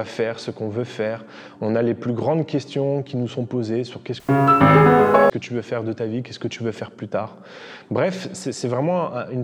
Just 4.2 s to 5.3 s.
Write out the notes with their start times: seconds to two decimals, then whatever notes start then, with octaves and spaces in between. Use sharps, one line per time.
4.28 C#3
4.47 E6
4.61 G#1
4.74 G#4
4.86 B3
4.98 G#3
5.14 C#5